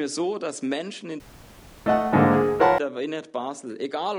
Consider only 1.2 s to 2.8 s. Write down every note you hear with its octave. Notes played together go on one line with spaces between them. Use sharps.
A3 D#5 F#5
G#2 D3 G#3 A#3
G#4
F4 A#4 C#5 F#5 A5 B5